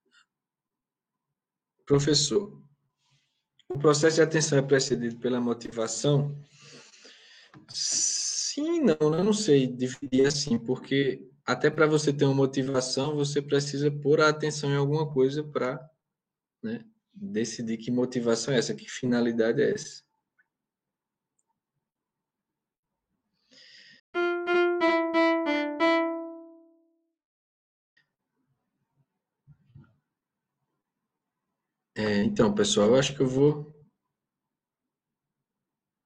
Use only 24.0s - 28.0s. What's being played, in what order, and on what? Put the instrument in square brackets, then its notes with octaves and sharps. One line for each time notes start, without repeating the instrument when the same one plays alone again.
[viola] F4
F4
E4
E4
D4
E4